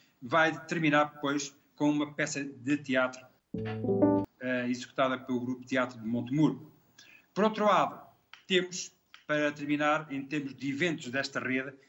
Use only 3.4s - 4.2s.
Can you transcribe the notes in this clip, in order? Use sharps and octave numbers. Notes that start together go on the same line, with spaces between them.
A2
G3 B3
D4